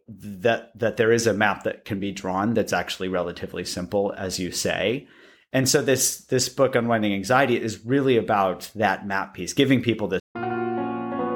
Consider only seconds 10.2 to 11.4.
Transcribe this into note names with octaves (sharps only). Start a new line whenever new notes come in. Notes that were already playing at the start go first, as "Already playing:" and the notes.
A#2 F4
F#4
F4
F3 C#4
C#4
F3 B3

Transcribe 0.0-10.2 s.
that that there is a map that can be drawn that's actually relatively simple as you say. And so this this book unwinding anxiety is really about that map piece giving people the